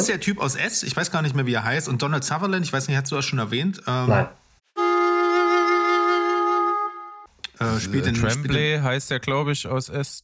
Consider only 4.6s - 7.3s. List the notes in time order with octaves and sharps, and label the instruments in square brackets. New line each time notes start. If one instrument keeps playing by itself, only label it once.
[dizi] F4 [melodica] G#4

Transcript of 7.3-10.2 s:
Äh, spielt in, Tremblay heißt der, glaube ich, aus S.